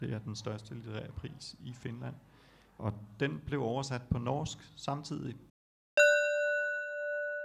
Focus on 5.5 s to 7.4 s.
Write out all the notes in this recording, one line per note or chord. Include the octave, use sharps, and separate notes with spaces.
D5 F#6